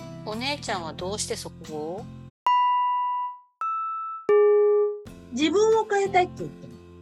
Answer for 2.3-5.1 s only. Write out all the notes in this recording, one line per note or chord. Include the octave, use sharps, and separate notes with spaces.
B5
E6
G#4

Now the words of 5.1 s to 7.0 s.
自分を変えたいって言ってる。